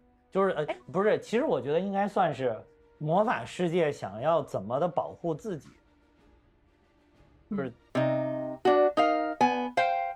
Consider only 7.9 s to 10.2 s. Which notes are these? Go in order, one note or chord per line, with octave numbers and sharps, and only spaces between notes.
C3 D#4
D4 F#4
D#4 A#4 F5
B3 G#5
C5 F5 G5